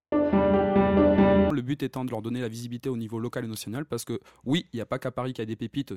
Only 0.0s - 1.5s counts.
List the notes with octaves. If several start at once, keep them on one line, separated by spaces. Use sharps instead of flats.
D4
G3
G4
G3
D4
G3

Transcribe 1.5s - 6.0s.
Le but étant de leur donner la visibilité au niveau local et national, parce que oui, il n'y a pas qu'à Paris qu'il y a des pépites.